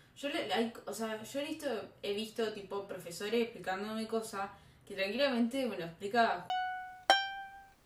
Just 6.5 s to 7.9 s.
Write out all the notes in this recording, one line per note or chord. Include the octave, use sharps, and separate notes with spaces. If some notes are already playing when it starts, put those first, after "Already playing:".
Already playing: F#5
G5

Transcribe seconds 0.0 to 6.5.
yo, le, hay- o sea, yo he visto, he visto, tipo, profesores explicándome cosas que tranquilamente me lo explica